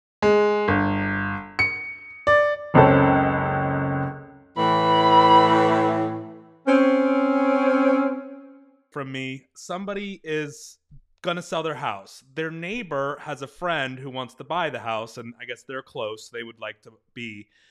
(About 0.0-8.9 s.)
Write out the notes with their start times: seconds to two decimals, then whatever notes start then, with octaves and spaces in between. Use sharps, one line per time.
0.22 G#3
0.68 G1
1.59 C#7
2.27 D5
2.74 F#1 C#2 C4 C#4 A4
4.58 A2 E3 B5
6.67 C4 C#4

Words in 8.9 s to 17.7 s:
from me somebody is gonna sell their house their neighbor has a friend who wants to buy the house and i guess they're close they would like to be